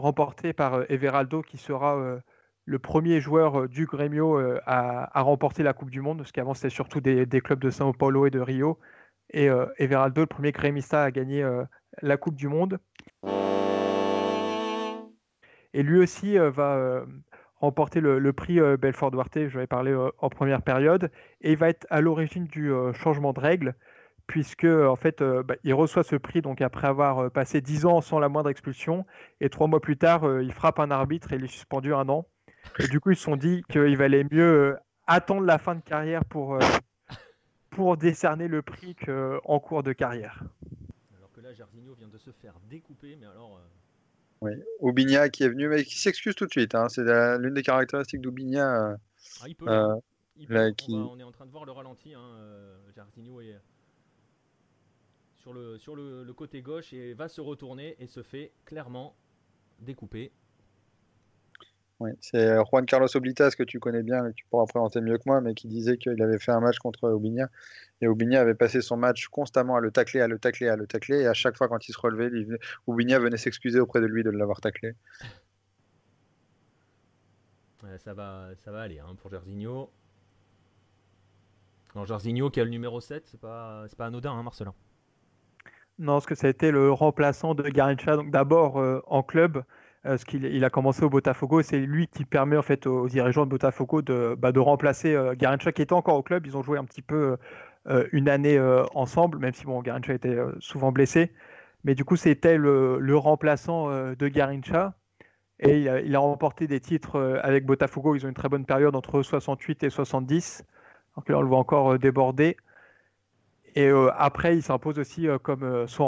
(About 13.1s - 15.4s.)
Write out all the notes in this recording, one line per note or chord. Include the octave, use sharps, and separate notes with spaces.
G2 A3 B3 E4